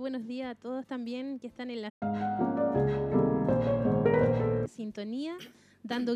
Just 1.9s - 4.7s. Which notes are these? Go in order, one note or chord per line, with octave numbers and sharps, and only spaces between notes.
G#2 F5
F#5
F3 A#3 C#4
D5
C#2 G#4
C3 D#3 G3 A#3 A4
A#1 C5
C#5
G#2 D#3 G#3 B3 C5
A#4
B4
A#1 C5
A4